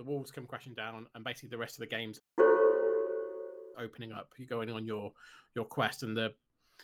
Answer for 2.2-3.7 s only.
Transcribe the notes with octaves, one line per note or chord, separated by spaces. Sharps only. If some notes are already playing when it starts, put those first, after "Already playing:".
E4 F#4 G4 A4 C5 C#5